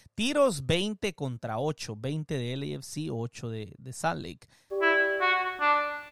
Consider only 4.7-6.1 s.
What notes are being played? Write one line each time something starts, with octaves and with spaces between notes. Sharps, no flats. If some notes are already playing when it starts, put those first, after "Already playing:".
Already playing: G4 D5
E4
F#4
D4